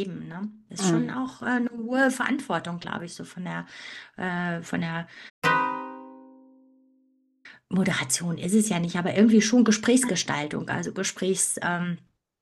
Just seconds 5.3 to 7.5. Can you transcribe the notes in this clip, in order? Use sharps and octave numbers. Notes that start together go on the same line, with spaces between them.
C4 D#4 G4 B4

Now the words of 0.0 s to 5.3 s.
geben. Ne? Das ist schon mhm. auch äh, eine hohe Verantwortung, glaube ich, so von der, äh, von der